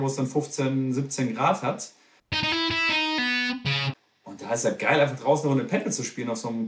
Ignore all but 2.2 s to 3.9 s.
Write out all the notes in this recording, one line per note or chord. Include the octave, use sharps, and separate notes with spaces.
D#4
D#4
E4
E4
D#4
B3
C#3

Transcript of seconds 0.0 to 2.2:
wo es dann 15, 17 Grad hat.